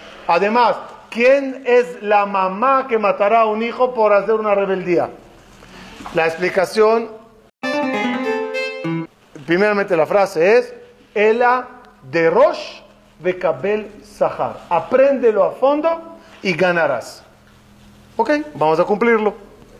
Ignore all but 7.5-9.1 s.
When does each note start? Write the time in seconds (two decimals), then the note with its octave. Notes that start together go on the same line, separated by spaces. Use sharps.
7.63 C4 D5
7.73 D4
7.83 C4
7.93 G#3 G#4
8.04 B3
8.14 C4
8.24 A4
8.54 C5
8.84 E3